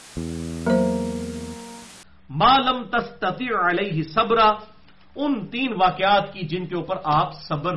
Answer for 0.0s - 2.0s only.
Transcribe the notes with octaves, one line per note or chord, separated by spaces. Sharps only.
E2
F#3 A#3 C5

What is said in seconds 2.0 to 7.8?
معلوم تستطیع علیہ صبرا، ان تین واقعات کی جن کے اوپر آپ صبر